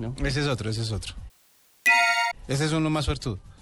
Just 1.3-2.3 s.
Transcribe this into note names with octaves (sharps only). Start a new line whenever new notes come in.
F5 A#5 B6 C#7 D#7